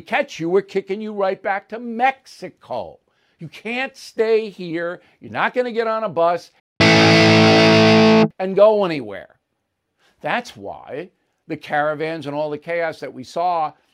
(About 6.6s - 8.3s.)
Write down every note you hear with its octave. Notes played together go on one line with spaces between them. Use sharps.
E3 A3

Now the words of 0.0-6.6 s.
catch you, we're kicking you right back to Mexico. You can't stay here. You're not going to get on a bus